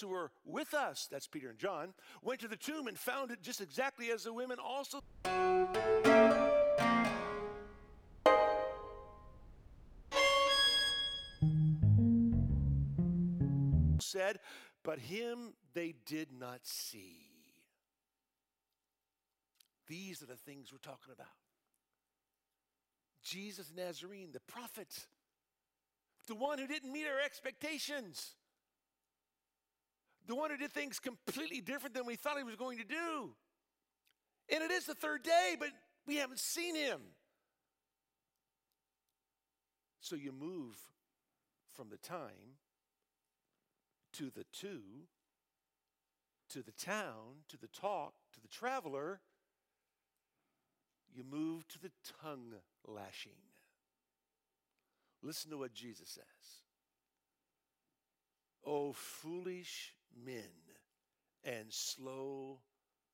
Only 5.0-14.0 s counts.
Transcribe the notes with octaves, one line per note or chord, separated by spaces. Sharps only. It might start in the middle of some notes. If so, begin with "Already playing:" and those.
F#3 F#4
A2 A4
A#3 C#4 G4 E5
D5
F3 A#3 C4
G#3 C4 C#4
G#4 A#4 C5 D#5
C#5 C6
G#6
D#3
G#2
A#3
F1
C#2
F3
C#3
D#2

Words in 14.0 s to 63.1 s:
said, but him they did not see. These are the things we're talking about. Jesus Nazarene, the prophet, the one who didn't meet our expectations, the one who did things completely different than we thought he was going to do. And it is the third day, but we haven't seen him. So you move from the time to the two to the town to the talk to the traveler you move to the tongue lashing. Listen to what Jesus says. O foolish men and slow